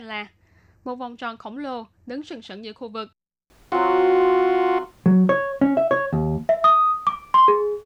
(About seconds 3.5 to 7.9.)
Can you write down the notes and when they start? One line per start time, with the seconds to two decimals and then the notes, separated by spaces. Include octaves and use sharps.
3.72 F#3 C4 F4 F#4
5.06 F#3
5.29 C#5
5.61 C#4
5.77 E5
5.91 C#5
6.13 D#2
6.49 E5
6.64 D#6
7.07 D6
7.34 C6
7.48 G#4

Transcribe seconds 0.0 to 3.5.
là một vòng tròn khổng lồ đứng sừng sững giữa khu vực.